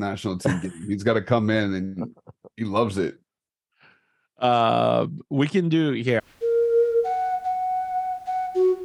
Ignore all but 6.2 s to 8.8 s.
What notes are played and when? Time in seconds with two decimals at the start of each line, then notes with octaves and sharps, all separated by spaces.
6.41 A#4
7.04 F#5
7.44 F#5
8.26 F#5
8.55 F#4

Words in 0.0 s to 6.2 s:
national team game. He's got to come in and he loves it. Uh, we can do here.